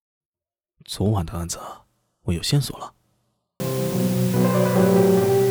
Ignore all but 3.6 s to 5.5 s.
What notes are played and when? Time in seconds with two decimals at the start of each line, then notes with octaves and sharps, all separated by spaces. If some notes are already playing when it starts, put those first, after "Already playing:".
Already playing: C3 E3 G3 C5
3.92 B2 F#3
4.34 B2 F#3 B4
4.44 C5
4.55 D5
4.66 B4
4.76 A2 F#3 G4
4.96 G4
5.17 B2 G3 G4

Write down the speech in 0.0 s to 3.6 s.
昨晚的案子，我有线索了。